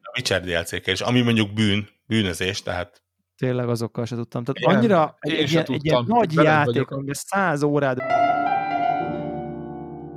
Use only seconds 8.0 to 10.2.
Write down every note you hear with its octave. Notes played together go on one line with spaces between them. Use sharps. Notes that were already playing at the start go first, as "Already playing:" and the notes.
Already playing: C3 E5
F5
F5
F#5
G5
F5
F#5
D#2 D3 F3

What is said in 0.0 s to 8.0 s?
A Witcher DLC-kkel, és ami mondjuk bűn, bűnözés, tehát Tényleg azokkal se tudtam. Tehát Igen, annyira én egy, se ilyen, egy ilyen nagy Veled játék, amiben száz órát